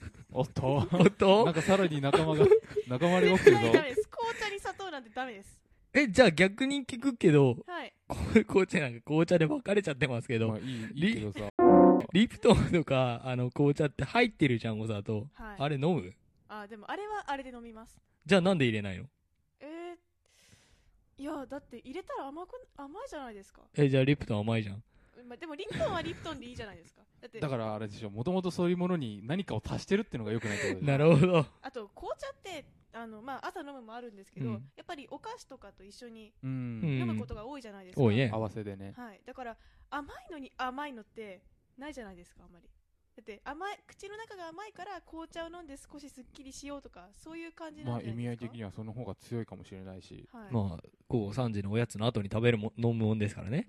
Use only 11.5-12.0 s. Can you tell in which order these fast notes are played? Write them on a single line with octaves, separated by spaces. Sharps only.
F4 B3 D4 F#3 C4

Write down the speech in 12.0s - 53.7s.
リプトンとか、あの、紅茶って入ってるじゃん、お砂糖。はい。あれ飲む？あでもあれはあれで飲みます。じゃあなんで入れないの？えー、いやだって入れたら甘く甘いじゃないですか、え、じゃあリプトン甘いじゃん。まあ、でもリプトンはリプトンでいいじゃないですか。だってだからあれでしょ。もともとそういうものに何かを足してるってのがよくないってこと なるほど。あと紅茶ってあの、まあ、朝飲むもあるんですけど、うん。やっぱりお菓子とかと一緒に飲むことが多いじゃないですか、多いね。合わせでね。はい、だから甘いのに甘いのってないじゃないですかあんまり。だって甘い口の中が甘いから紅茶を飲んで少しすっきりしようとかそういう感じなまあ意味合んじゃないですか、い的にはその方が強いかもしれないし。はい。まあ、午後3時のおやつの後に食べるも、飲むもんですからね。